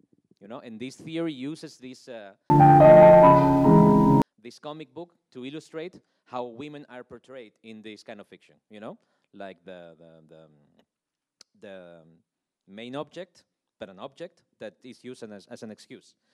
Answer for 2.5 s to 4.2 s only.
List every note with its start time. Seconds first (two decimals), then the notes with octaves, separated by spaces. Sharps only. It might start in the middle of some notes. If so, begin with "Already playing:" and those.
Already playing: D3 F3 A3 A5
2.60 G5
2.80 F3 A3 D#5
3.01 A5
3.23 C#3 B5
3.64 E3 G#3 C4 A#5
4.06 C#3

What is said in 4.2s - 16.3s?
this comic book to illustrate how women are portrayed in this kind of fiction. You know, like the the the, um, the um, main object, but an object that is used as, as an excuse.